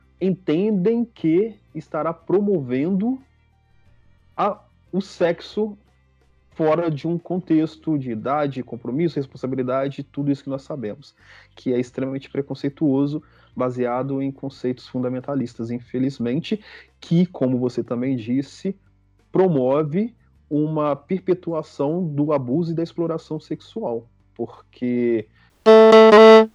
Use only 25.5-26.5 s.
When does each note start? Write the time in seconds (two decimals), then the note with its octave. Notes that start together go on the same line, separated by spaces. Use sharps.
25.67 A3
25.92 A3
26.12 G#3
26.17 A3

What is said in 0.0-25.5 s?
entendem que estará promovendo a, o sexo fora de um contexto de idade, compromisso, responsabilidade, tudo isso que nós sabemos, que é extremamente preconceituoso, baseado em conceitos fundamentalistas, infelizmente, que, como você também disse, promove uma perpetuação do abuso e da exploração sexual, porque